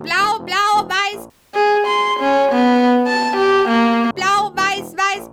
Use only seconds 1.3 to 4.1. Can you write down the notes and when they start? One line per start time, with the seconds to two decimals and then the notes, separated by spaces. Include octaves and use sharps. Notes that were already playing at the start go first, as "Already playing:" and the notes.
1.55 G#4
1.87 C6
2.20 C#4
2.52 B3
3.07 A5
3.36 G4
3.68 A#3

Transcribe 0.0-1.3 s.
blau, blau, weiß,